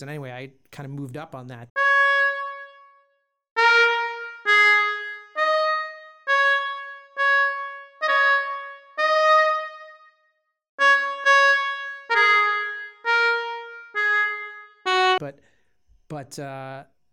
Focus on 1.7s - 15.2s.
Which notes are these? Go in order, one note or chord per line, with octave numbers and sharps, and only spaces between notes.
C#5
A#4
G#4
D#5
C#5
C#5
D#5
C#5
D#5
C#5
C#5
A#4
G#4
A#4
G#4
F#4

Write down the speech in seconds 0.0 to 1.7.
And anyway, I kind of moved up on that.